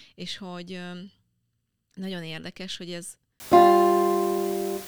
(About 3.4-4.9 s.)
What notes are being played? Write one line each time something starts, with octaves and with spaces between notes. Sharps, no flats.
G3 F4